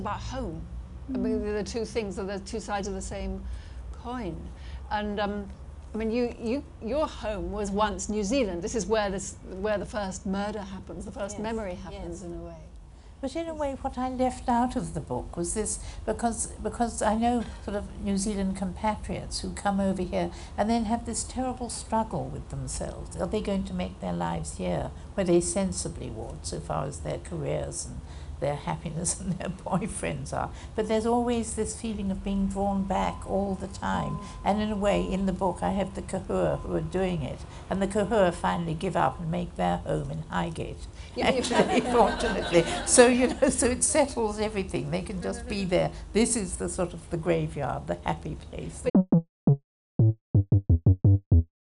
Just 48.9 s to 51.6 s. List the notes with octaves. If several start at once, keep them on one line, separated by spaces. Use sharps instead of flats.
F#3
E3
C#3
A2
G2
G2
E2
F#2
G2
E2